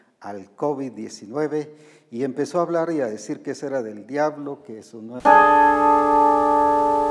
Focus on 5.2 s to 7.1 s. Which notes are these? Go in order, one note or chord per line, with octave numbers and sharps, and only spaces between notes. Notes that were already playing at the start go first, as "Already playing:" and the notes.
D4 G#4 A4